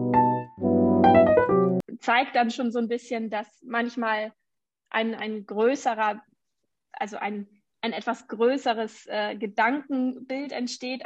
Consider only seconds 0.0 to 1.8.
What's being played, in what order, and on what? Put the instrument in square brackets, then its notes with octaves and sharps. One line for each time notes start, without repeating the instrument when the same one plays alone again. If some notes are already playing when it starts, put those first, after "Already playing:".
Already playing: [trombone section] B2 G3 B3 D#4
[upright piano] A5
[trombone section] G2 F#3 B3 E4
[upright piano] G5
E5
D#5
B4
[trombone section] C3 F#3 [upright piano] G4